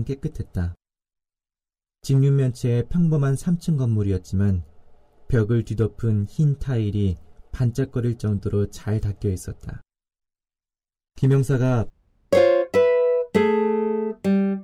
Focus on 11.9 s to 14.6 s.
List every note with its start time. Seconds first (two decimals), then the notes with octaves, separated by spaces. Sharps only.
12.32 F4 C5 C#5
12.74 B4 E5
13.34 A3 G#4
14.24 G3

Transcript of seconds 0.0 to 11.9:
깨끗했다. 직육면체의 평범한 3층 건물이었지만 벽을 뒤덮은 흰 타일이 반짝거릴 정도로 잘 닦여 있었다. 김영사가